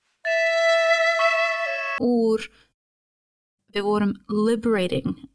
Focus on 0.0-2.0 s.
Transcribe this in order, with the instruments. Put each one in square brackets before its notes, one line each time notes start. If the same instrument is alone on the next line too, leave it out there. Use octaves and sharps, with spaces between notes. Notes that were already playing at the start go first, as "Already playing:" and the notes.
[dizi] E5 [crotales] A6 E7
[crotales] C#6 E6 B6 E7
[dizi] E5
C#5